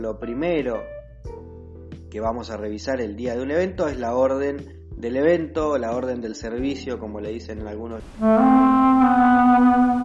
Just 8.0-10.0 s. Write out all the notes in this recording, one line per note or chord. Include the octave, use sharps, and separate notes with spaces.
A3
C4
B3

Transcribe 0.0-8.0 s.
lo primero que vamos a revisar el día de un evento es la orden del evento, la orden del servicio, como le dicen en algunos